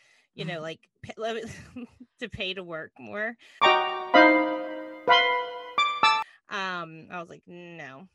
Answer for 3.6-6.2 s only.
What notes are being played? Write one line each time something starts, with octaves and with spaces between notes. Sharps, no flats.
F#4 D#5 G5 A#5 C#6 D6
D#4 E4 C5 D#5 F5 B5
B4 F5 B5 C6
D6
A5 D6 E6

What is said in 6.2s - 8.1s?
um i was like no.